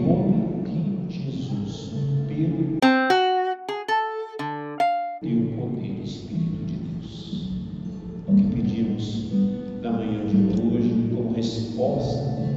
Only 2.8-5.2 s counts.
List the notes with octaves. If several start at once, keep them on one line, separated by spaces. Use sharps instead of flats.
C4
F#4
G#4
A4
D3
F5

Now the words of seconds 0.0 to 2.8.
nome de Jesus, pelo